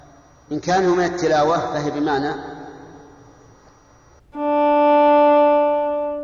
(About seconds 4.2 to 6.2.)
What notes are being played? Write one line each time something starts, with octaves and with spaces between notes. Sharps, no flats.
D4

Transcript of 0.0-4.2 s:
إن كان من التلاوة فهي بمعنى